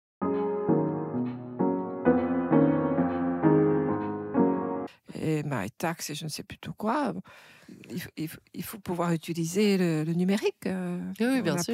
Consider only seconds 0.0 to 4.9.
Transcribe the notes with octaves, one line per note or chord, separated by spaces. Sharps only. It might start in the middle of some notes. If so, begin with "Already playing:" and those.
F#2 G#3 G#4
D#3 F#3 A#3 C#4
B2
F#3 A#3 C#4
F2 B3 B4
D#3 A#3 C#4
F2
D#3 G#3
G#2
F#3 A#3 C#4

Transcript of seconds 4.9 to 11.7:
et MyTax et je ne sais plus tout quoi, il, il, faut pouvoir utiliser le, numérique. Euh, oui, bien on sûr.